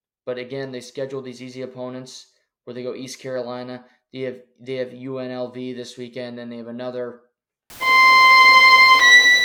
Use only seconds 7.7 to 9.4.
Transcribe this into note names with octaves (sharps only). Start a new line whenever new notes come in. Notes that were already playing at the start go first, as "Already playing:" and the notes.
C6
B6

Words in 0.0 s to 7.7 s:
but again, they schedule these easy opponents where they go East Carolina. They have they have UNLV this weekend, and they have another